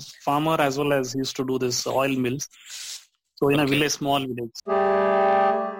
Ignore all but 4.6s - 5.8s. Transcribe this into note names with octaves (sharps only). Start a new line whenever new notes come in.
G3 A3 G4 G#4